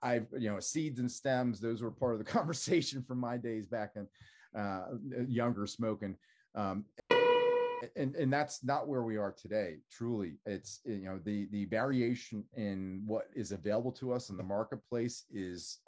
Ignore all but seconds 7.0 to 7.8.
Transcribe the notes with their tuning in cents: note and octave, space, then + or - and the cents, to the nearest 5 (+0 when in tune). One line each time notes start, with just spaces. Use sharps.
B4 -25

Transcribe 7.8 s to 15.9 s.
and and that's not where we are today truly. It's you know the the variation in what is available to us in the marketplace is